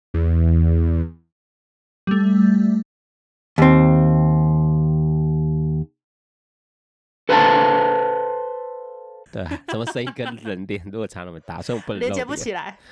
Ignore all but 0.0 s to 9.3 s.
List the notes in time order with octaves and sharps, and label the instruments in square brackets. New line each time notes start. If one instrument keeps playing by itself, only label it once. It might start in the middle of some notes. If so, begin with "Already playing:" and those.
[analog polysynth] E2
[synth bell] G3 A3
[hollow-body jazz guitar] D#2 C4
[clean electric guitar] A4 B4 C5 F5 G5 A5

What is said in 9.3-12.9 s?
对，怎么声音跟人脸如果差那么大，所以我们不能连接不起来。